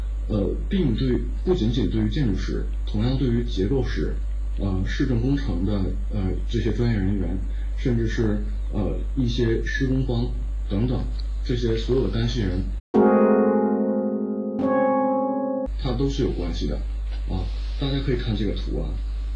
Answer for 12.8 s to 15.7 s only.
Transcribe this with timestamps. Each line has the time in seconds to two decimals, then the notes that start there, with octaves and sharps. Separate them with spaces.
12.94 G#3 A3 C4 F#4 G#4 A#4
14.59 C4 C#4 C#5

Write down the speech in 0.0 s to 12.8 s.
呃，BIM 对不仅仅对于建筑师，同样对于结构师、呃市政工程的呃这些专业人员，甚至是呃一些施工方。等等，这些所有的干系人，